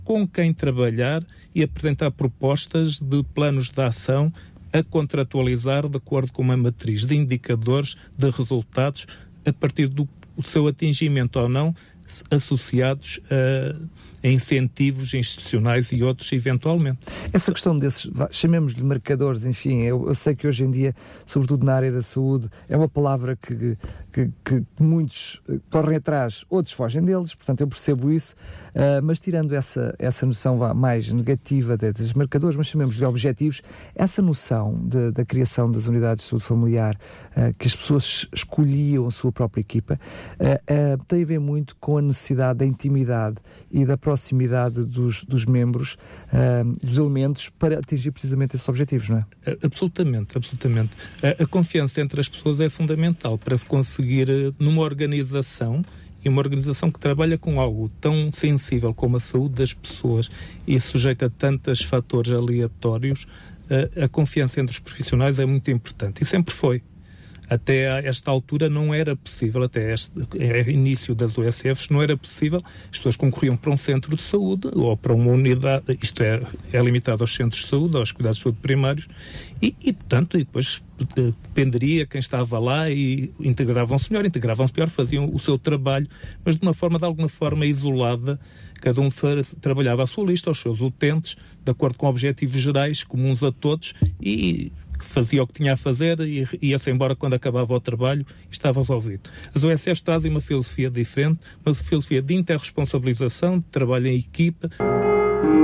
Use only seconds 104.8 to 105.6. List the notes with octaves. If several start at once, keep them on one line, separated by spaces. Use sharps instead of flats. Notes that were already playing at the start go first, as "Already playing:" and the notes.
Already playing: B1 B2 G3 G#4
G#4
D#3